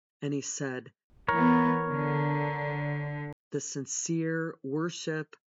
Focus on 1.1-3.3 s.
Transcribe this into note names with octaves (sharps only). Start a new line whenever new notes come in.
E3 B3 A#4 C#5
D3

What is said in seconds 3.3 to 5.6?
the sincere worship,